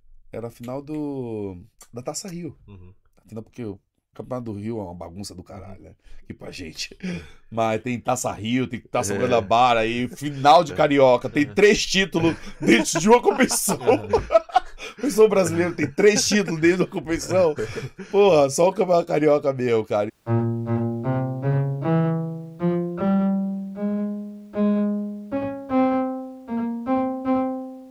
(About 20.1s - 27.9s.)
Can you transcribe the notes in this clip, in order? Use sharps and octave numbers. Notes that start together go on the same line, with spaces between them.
A#2
A#2
C3
C#3
E3
F3
G3
G#3
G#3
C#4
C4
A#3
C4
C4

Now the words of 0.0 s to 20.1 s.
Era a final do. Da Taça Rio. Uhum. Afinal, porque o Campeonato do Rio é uma bagunça do caralho, né? Aqui pra gente. Mas tem Taça Rio, tem Taça É. Guanabara aí, final de Carioca, tem três títulos dentro de uma competição. O pessoal brasileiro tem três títulos dentro da competição. Porra, só o Campeonato Carioca meu, cara.